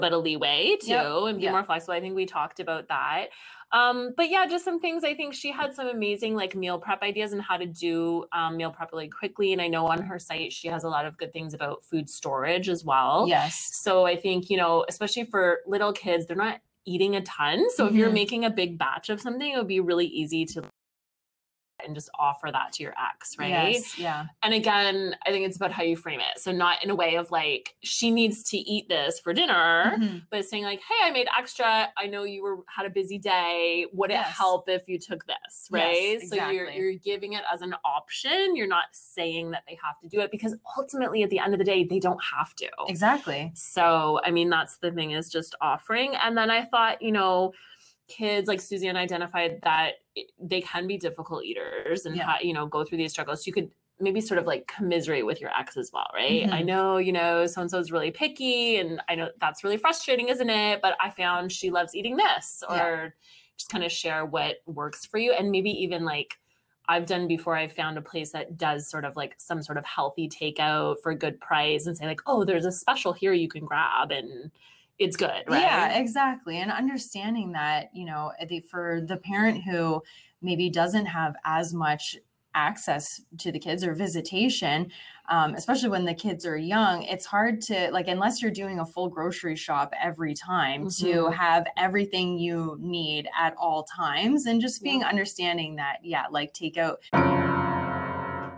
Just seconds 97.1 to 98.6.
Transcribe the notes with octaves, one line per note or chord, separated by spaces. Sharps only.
F1 F#2 C#3 F3 D7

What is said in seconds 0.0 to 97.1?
bit of leeway too Yep. and be Yeah. more flexible i think we talked about that um but yeah just some things i think she had some amazing like meal prep ideas and how to do um, meal prep really quickly and i know on her site she has a lot of good things about food storage as well yes. so I think, you know, especially for little kids, they're not eating a ton. So if you're Mhm. making a big batch of something, it would be really easy to and just offer that to your ex, right? Yes. Yeah. And again, I think it's about how you frame it. So not in a way of like she needs to eat this for dinner, Mhm. but saying like, "Hey, I made extra. I know you were had a busy day. Would it help if you took this?" Right? Yes, So you're you're giving it as an option. You're not saying that they have to do it because ultimately at the end of the day, they don't have to. Exactly. So, I mean, that's the thing is just offering. And then I thought, you know, kids like Suzanne identified that they can be difficult eaters and, Yeah. ha- you know, go through these struggles. You could maybe sort of like commiserate with your ex as well, right? Mhm. I know, you know, so and so is really picky and I know that's really frustrating, isn't it? But I found she loves eating this or Yeah. just kind of share what works for you and maybe even like I've done before. I've found a place that does sort of like some sort of healthy takeout for a good price and say like, oh, there's a special here you can grab and it's good, right? Yeah, exactly. And understanding that, you know, for the parent who maybe doesn't have as much access to the kids or visitation, um, especially when the kids are young, it's hard to like unless you're doing a full grocery shop every time mm-hmm. to have everything you need at all times, and just being yeah. understanding that yeah, like takeout